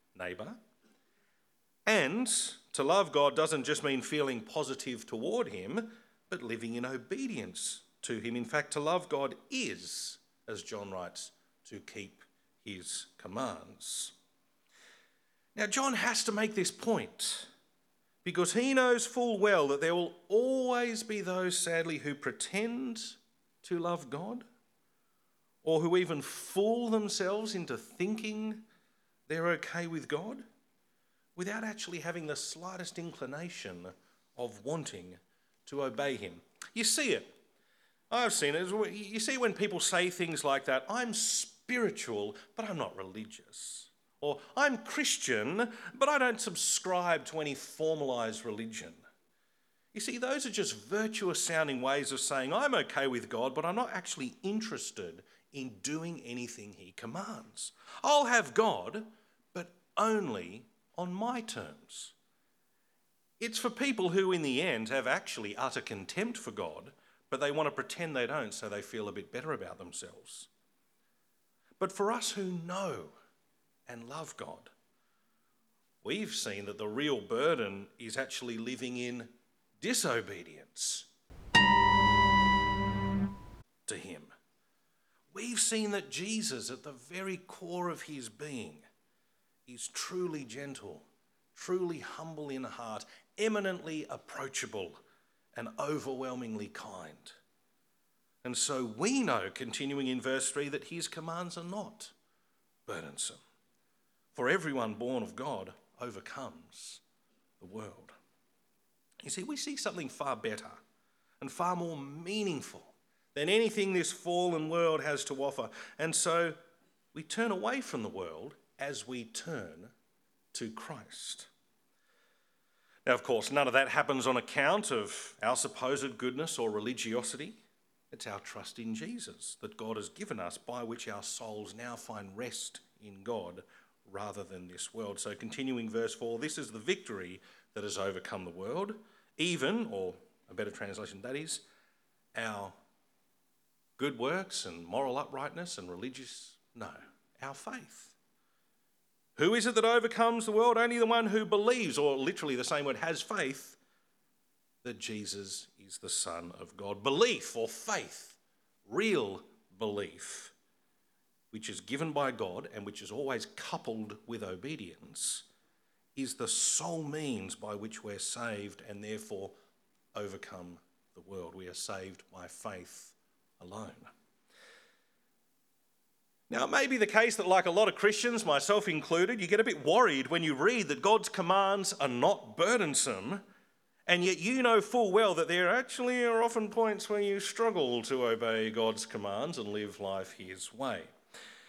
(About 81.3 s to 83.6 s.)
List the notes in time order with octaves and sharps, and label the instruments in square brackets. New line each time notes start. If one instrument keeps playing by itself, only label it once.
[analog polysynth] C2 G#2 G3 [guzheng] A#5 [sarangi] B5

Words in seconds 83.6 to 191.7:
to Him. We've seen that Jesus, at the very core of his being, is truly gentle, truly humble in heart, eminently approachable, and overwhelmingly kind. And so we know, continuing in verse 3, that his commands are not burdensome. For everyone born of God overcomes the world. You see, we see something far better and far more meaningful than anything this fallen world has to offer. And so we turn away from the world as we turn to Christ. Now, of course, none of that happens on account of our supposed goodness or religiosity. It's our trust in Jesus that God has given us by which our souls now find rest in God rather than this world. So, continuing verse 4 this is the victory that has overcome the world, even, or a better translation, that is, our good works and moral uprightness and religious. No, our faith. Who is it that overcomes the world? Only the one who believes, or literally the same word, has faith, that Jesus is the Son of God. Belief or faith, real belief which is given by God and which is always coupled with obedience, is the sole means by which we're saved and therefore overcome the world. We are saved by faith alone. Now, it may be the case that, like a lot of Christians, myself included, you get a bit worried when you read that God's commands are not burdensome, and yet you know full well that there actually are often points where you struggle to obey God's commands and live life His way.